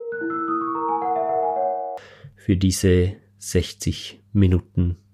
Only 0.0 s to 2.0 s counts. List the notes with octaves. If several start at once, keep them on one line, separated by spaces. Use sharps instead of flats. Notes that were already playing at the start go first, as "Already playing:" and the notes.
Already playing: A#4
F#6
E4
E6
E4 D#6
C#6
A#4 A#5
G#5
A#4 F#5
E5
A#4 F#5
G#5
C#5 F#5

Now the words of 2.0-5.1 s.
für diese 60 Minuten